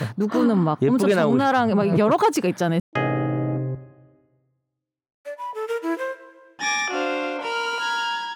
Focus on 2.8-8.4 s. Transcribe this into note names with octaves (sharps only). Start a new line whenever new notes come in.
A1 C3 D#4 G#4 D#5
D5
B5
A4
A#4
E4
C5
G#5 D6 A6 A#6
D4 F#4 C5 F5
A#4 B5 F6
A#5 G#6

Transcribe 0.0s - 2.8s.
누구는 막 예쁘게 엄청 나오고 적나라하게 막 여러 가지가 있잖아요.